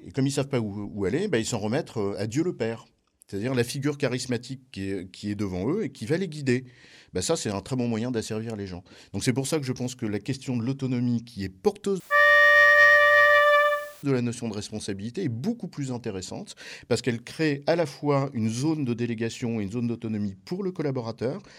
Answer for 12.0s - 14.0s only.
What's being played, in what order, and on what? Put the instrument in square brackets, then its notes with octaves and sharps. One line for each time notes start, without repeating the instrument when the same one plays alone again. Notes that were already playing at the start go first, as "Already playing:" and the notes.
[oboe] D5 [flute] A#6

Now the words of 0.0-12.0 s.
Et comme ils savent pas où, aller, ben, ils s'en remettent euh, à Dieu le Père. C'est-à-dire la figure charismatique qui est, devant eux et qui va les guider. Ben ça, c'est un très bon moyen d'asservir les gens. Donc c'est pour ça que je pense que la question de l'autonomie, qui est porteuse